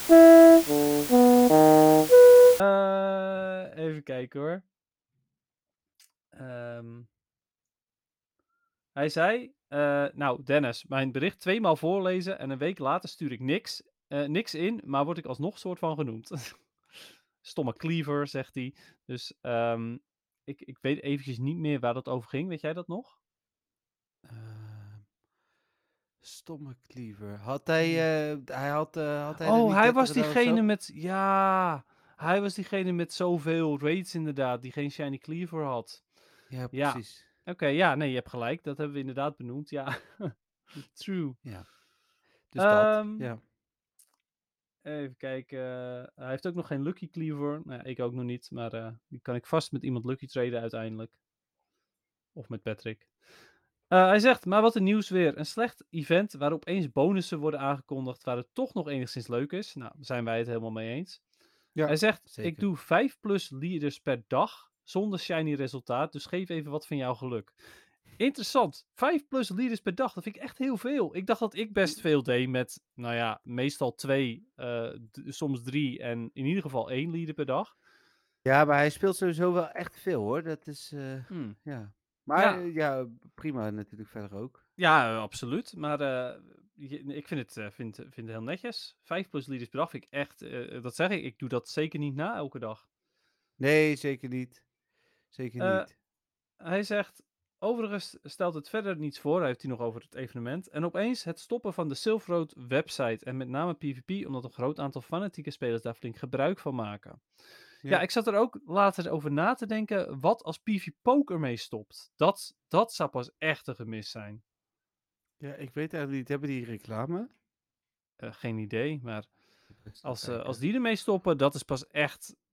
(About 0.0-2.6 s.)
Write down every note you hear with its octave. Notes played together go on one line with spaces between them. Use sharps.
E4
D3
B3
D#3
B4